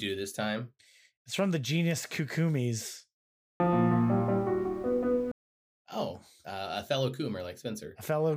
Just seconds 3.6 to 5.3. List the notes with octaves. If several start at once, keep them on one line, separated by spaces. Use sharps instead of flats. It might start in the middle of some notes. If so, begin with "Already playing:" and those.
Already playing: F3
A#2
A#2
G3
G3
F#4
F#4
B3
B3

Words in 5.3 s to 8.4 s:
Oh, uh, a fellow Coomer like Spencer. a fellow